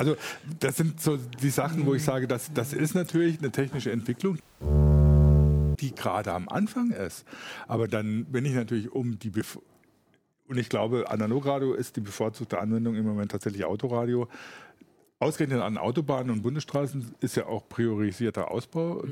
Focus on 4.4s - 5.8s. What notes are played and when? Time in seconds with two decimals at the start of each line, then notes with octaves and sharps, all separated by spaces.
4.63 D2